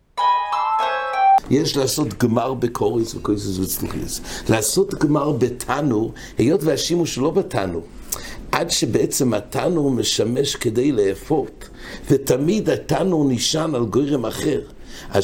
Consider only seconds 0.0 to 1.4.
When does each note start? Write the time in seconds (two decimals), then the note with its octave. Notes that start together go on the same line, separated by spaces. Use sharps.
0.18 D#5 G#5 B5
0.52 A5 C6 E6
0.79 C5 C#5 E5 G#5
1.13 G5